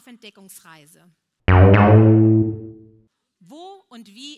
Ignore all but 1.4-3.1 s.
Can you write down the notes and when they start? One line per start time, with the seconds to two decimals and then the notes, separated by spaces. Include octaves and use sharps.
1.48 F#2
1.61 G2
1.74 G#2
1.87 A2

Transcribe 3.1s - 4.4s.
Wo und wie